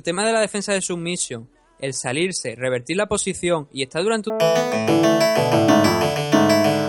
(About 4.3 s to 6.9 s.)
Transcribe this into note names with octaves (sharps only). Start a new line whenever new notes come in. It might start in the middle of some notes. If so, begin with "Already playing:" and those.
Already playing: A3
E3
B3
A2
D3 E3
A3
E4
B2 D3
A2 D3
G#2 A3
F2 E4
D3
D3
G#2 A3
E4
D3